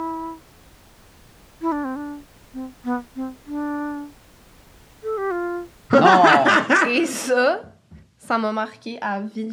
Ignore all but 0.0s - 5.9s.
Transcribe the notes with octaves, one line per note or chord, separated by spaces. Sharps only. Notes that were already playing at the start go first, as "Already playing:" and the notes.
Already playing: E4
E4
D4
C4
D4
C4
B3
C4
D4
A4
G4
F4